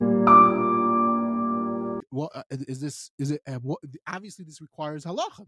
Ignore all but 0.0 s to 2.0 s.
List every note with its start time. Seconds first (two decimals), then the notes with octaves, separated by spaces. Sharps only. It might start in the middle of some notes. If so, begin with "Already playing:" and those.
Already playing: A#2 G3 A#3
0.27 D6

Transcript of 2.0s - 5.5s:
What uh, is this? Is it? Uh, what, obviously, this requires halacha.